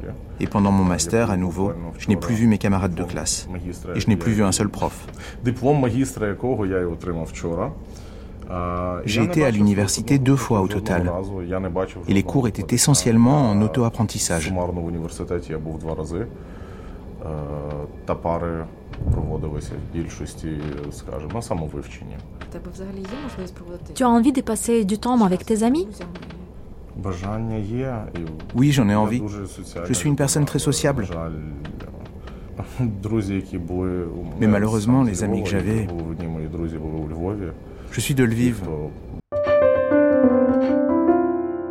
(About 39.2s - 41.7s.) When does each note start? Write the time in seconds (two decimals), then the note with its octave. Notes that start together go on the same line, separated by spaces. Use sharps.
39.32 D5
39.47 D5
39.62 C5
39.75 C5
39.91 D4
40.11 C4
40.23 B3
40.30 C4
40.49 C4
40.68 D4
40.89 E4
41.08 F4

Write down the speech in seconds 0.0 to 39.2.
et pendant mon master, à nouveau, je n'ai plus vu mes camarades de classe, et je n'ai plus vu un seul prof. J'ai été à l'université deux fois au total, et les cours étaient essentiellement en auto-apprentissage. Tu as envie de passer du temps avec tes amis? Oui, j'en ai envie. Je suis une personne très sociable. Mais malheureusement, les amis que j'avais... Je suis de Lviv.